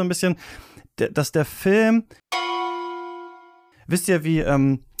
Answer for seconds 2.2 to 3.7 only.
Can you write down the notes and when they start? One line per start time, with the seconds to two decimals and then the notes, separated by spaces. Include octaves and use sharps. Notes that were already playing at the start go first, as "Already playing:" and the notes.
2.32 F4 F#5 B5 C#6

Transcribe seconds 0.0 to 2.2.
ein bisschen, dass der Film,